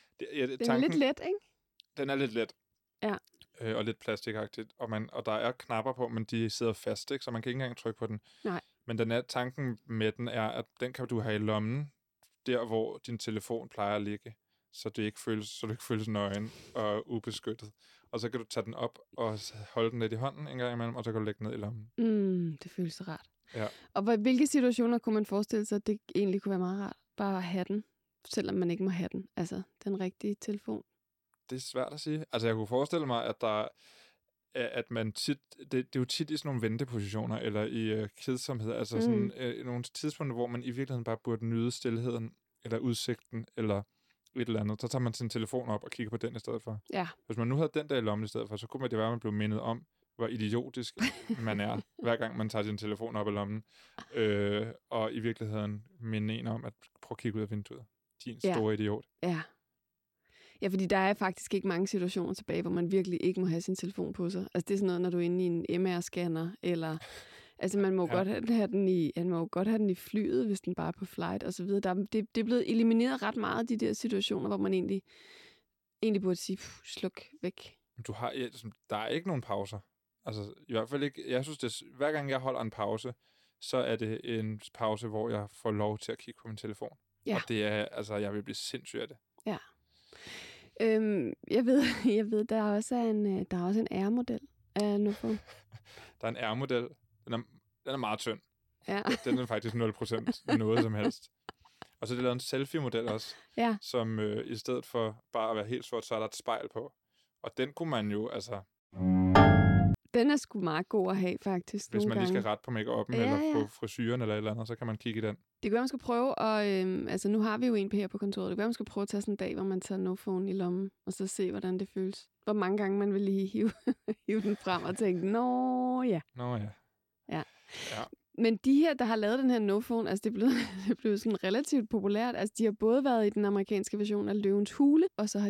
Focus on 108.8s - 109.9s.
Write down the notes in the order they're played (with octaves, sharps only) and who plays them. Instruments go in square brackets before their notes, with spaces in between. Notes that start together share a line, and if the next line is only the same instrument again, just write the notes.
[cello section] F#2
[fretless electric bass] G#1 [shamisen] A3 D4 G4 [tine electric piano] F5 G#6